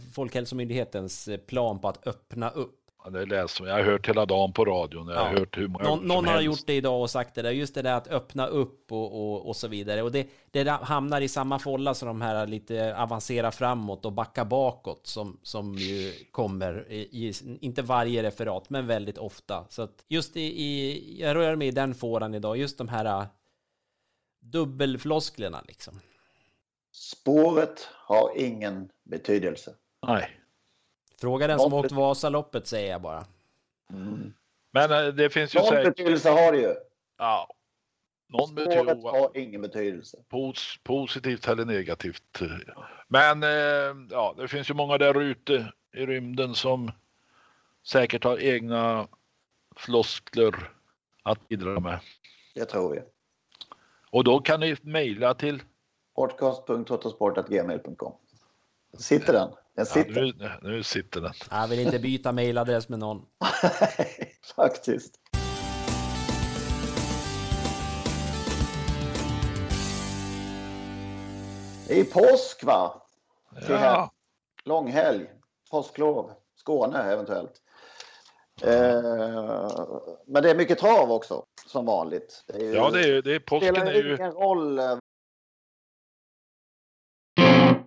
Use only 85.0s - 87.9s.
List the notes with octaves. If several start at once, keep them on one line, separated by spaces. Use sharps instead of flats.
B2 F3 C4 C#4